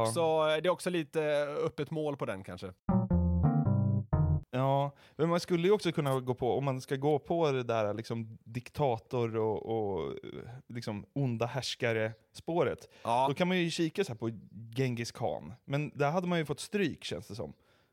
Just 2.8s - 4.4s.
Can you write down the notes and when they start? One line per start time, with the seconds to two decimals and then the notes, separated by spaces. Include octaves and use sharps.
2.89 A#2 F#3 G3
3.10 E2 F3
3.43 D3 D#3 A#3 C4
3.65 G#2 C3 G3
4.13 E1 F2 D3 D#3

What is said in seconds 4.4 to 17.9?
Ja, men man skulle ju också kunna gå på, om man ska gå på det där liksom diktator och, och liksom onda härskare-spåret, Ja. då kan man ju kika så här på Genghis khan. Men där hade man ju fått stryk känns det som.